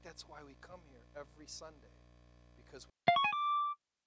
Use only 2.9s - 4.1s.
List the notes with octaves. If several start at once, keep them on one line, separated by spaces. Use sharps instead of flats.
F5
C#6
G#5
D6